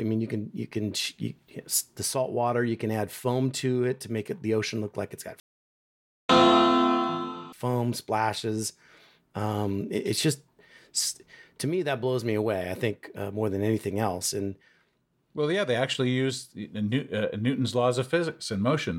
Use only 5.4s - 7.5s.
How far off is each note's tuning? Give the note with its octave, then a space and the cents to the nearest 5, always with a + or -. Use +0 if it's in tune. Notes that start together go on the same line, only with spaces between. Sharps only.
A3 +0 C4 -40 F4 -20